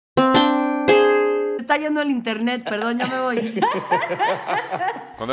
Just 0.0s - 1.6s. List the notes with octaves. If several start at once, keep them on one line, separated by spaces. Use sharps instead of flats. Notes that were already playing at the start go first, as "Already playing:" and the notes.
C4
D4 G5
G#4 C5